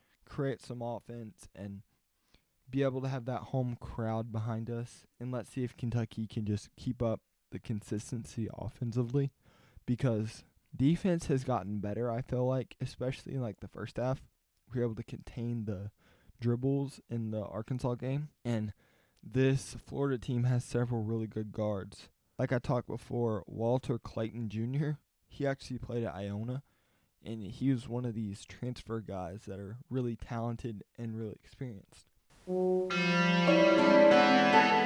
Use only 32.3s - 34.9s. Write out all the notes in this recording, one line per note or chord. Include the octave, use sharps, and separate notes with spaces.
F#3
F3 G3
E4 C#5 D5
G#3 C4 D4 E4
E3 B3 C4
B3 A4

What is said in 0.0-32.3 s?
create some offense and be able to have that home crowd behind us. And let's see if Kentucky can just keep up the consistency offensively because defense has gotten better, I feel like, especially in like the first half. We were able to contain the dribbles in the Arkansas game. And this Florida team has several really good guards. Like I talked before, Walter Clayton Jr., he actually played at Iona and he was one of these transfer guys that are really talented and really experienced.